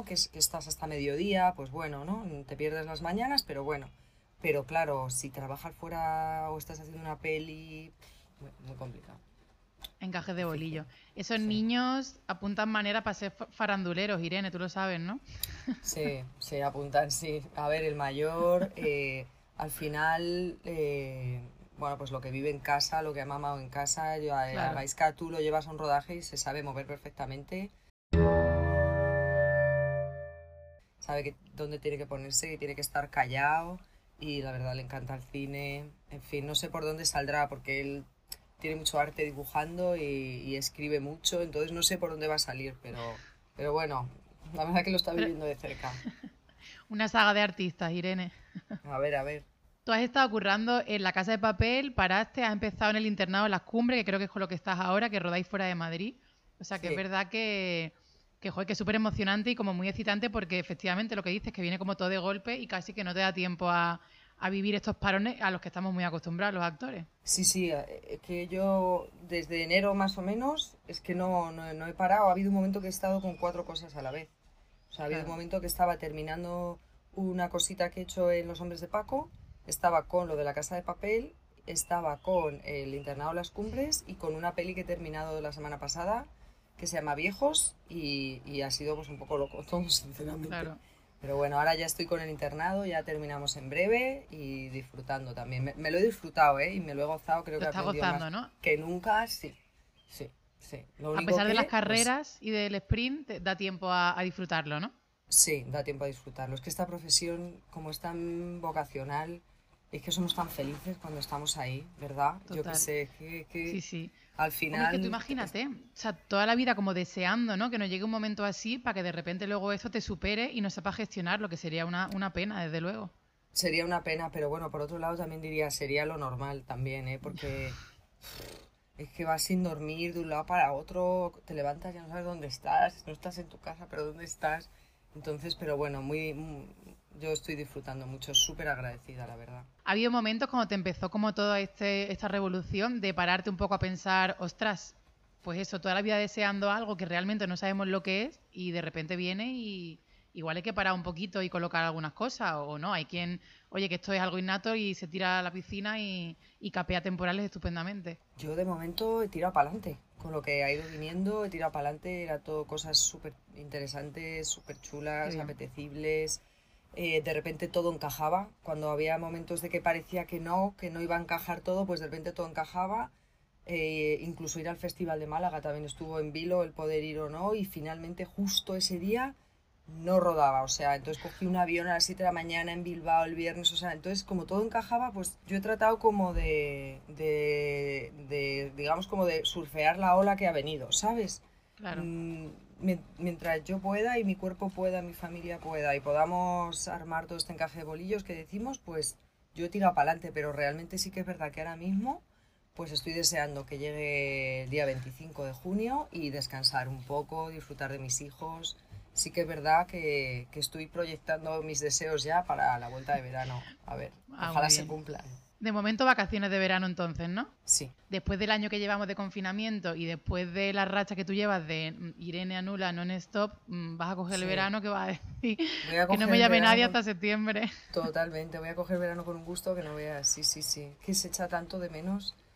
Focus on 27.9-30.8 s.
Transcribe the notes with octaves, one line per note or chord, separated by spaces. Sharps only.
E2 C#3 D5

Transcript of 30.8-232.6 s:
sabe que, dónde tiene que ponerse, que tiene que estar callado y la verdad le encanta el cine, en fin, no sé por dónde saldrá porque él tiene mucho arte dibujando y, escribe mucho, entonces no sé por dónde va a salir, pero, pero bueno, la verdad que lo está viviendo de cerca. Una saga de artistas, Irene. A ver, a ver. Tú has estado currando en la Casa de Papel, paraste, has empezado en el internado en Las Cumbres, que creo que es con lo que estás ahora, que rodáis fuera de Madrid. O sea que es verdad que, que, que es súper emocionante y como muy excitante porque efectivamente lo que dices, que viene como todo de golpe y casi que no te da tiempo a, a vivir estos parones a los que estamos muy acostumbrados los actores. Sí, sí, eh, es que yo desde enero más o menos es que no, no, he parado. Ha habido un momento que he estado con cuatro cosas a la vez. O sea, ha habido un momento que estaba terminando una cosita que he hecho en Los Hombres de Paco estaba con lo de la casa de papel, estaba con el internado Las Cumbres y con una peli que he terminado la semana pasada que se llama Viejos y, ha sido pues un poco loco todo, sinceramente. Pero bueno, ahora ya estoy con el internado, ya terminamos en breve y disfrutando también. Me, lo he disfrutado, ¿eh? Y me lo he gozado, creo que está gozando, ¿no? que nunca, sí, sí, sí. a pesar de las pues carreras y del sprint, da tiempo a disfrutarlo, ¿no? Sí, da tiempo a disfrutarlo. Es que esta profesión, como es tan vocacional, es que somos tan felices cuando estamos ahí, ¿verdad? Yo que sé, que, sí, sí. al final... que tú imagínate, o sea, toda la vida como deseando, ¿no? Que nos llegue un momento así para que de repente luego eso te supere y no sepa gestionar, lo que sería una, una pena, desde luego. Sería una pena, pero bueno, por otro lado también diría, sería lo normal también, ¿eh? Porque es que vas sin dormir de un lado para otro, te levantas, ya no sabes dónde estás, no estás en tu casa, pero dónde estás. Entonces, pero bueno, muy, yo estoy disfrutando mucho, súper agradecida, la verdad. ¿Ha habido momentos cuando te empezó como toda este, esta revolución de pararte un poco a pensar, ostras, pues eso, toda la vida deseando algo que realmente no sabemos lo que es y de repente viene y igual hay que parar un poquito y colocar algunas cosas o no? Hay quien, oye, que esto es algo innato y se tira a la piscina y, y capea temporales estupendamente. Yo de momento he tirado para adelante con lo que ha ido viniendo, he tirado para adelante, era todo cosas súper interesantes, súper chulas, apetecibles. Eh, de repente todo encajaba. Cuando había momentos de que parecía que no, que no iba a encajar todo, pues de repente todo encajaba. Eh, incluso ir al Festival de Málaga también estuvo en vilo el poder ir o no y finalmente justo ese día no rodaba, o sea, entonces cogí un avión a las 7 de la mañana en Bilbao el viernes, o sea, entonces como todo encajaba, pues yo he tratado como de, de, digamos, como de surfear la ola que ha venido, ¿sabes? Claro. Mm, mientras yo pueda y mi cuerpo pueda, mi familia pueda y podamos armar todo este encaje de bolillos que decimos, pues yo he tirado para adelante, pero realmente sí que es verdad que ahora mismo pues estoy deseando que llegue el día 25 de junio y descansar un poco, disfrutar de mis hijos, sí que es verdad que, estoy proyectando mis deseos ya para la vuelta de verano. A ver, ah, ojalá se cumplan. De momento vacaciones de verano entonces, ¿no? Sí. Después del año que llevamos de confinamiento y después de la racha que tú llevas de Irene anula non-stop, mm, vas a coger el verano que va a decir Voy a que no me llame nadie hasta septiembre. Totalmente, voy a coger verano con un gusto que no veas, sí, sí, sí, que se echa tanto de menos